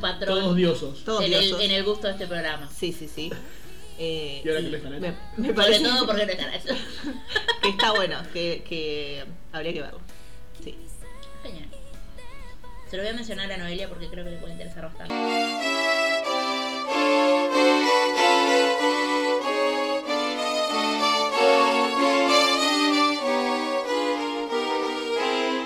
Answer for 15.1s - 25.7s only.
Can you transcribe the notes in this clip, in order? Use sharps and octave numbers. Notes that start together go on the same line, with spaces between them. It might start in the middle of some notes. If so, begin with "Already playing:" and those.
Already playing: A#3 D4 F#4
F5
C#4 E4 G4 E5
C4 E4 G4 D5
D4 F4 A4 C#5
D4 F#4 A4 C5
B4
C#4 F4 A4 B4
B4
D4 F#4 A4 B4
C4 D#4 G#4 C#5
B3 D4 F4 A4 D5
D#5
A3 D4 F#4 A4
D5
A#3 C#4 F#4 A4 C#5
C#4 F4 A4
D5
D4 G4 D#5
D5
B3 D#4 G4 C#5
D4 F4 G#4 B4
A#4
B3 D#4 G4 A#4
A#4
C4 E4 G#4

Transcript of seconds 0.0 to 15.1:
patrón Todos diosos. Todos en, el, en el gusto de este programa. Sí, sí, sí. Eh, Y ahora que le están me, me Sobre parece todo porque eso. que está bueno, que, que habría que verlo. Sí. Se lo voy a mencionar a Noelia porque creo que le puede interesar bastante.